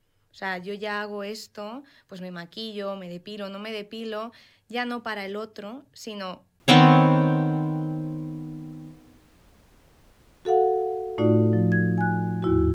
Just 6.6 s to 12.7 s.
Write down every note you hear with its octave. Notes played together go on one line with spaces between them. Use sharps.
D#3 B3 C4 C#5
F#4 A4 F5 F#5
A2 A3 D#4 F4 F#4 D5
F3
G#6
G#5 F#6
D#2 G#2 E4 F#4